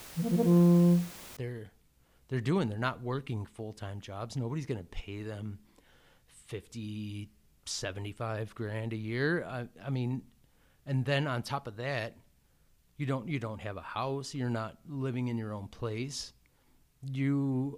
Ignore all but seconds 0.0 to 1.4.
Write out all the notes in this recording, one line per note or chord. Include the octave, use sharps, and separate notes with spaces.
E3
A#3
F3
A#3
F3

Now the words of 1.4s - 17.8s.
they're they're doing. They're not working full time jobs. Nobody's going to pay them 50, 75 grand a year. I, I mean, and then on top of that, you don't you don't have a house. You're not living in your own place you